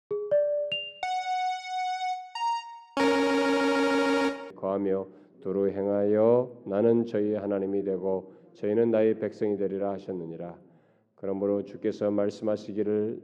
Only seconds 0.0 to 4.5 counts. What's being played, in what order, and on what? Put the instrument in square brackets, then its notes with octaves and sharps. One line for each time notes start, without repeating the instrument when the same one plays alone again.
[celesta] G#4
D5
F7
[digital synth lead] F#5
A#5
[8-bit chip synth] C#4 A#4